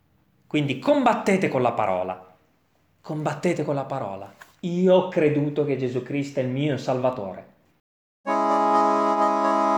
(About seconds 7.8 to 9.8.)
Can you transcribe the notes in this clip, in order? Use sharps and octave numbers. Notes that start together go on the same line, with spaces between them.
G#3 C#4 E4 G#4 C#5
D5
D#5
D#5
C#5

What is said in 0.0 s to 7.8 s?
Quindi combattete con la parola. Combattete con la parola. Io ho creduto che Gesù Cristo è il mio Salvatore